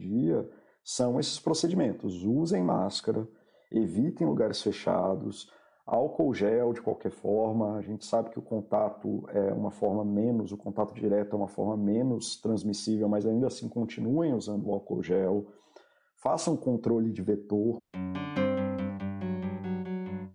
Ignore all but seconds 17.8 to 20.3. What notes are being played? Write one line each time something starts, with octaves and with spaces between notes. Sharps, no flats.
F#2
D3
G2 C4
G2
G2
G2
F#3
G2
F#3
F#3
G2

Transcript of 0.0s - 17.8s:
dia, são esses procedimentos. Usem máscara, evitem lugares fechados, álcool gel de qualquer forma. A gente sabe que o contato é uma forma menos, o contato direto é uma forma menos transmissível, mas ainda assim continuem usando o álcool gel. Façam controle de vetor.